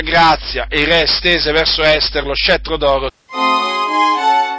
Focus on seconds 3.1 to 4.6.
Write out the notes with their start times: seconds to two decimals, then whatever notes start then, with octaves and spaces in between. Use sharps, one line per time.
3.33 A3 C4 F#4 A4 C6 D#6
3.62 C#4 G#4
3.90 D#4 G#4 G#5 C6
4.18 C#4 F#4 A4 F#5 A5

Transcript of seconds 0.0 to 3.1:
grazia e il re stese verso Esther lo scettro d'oro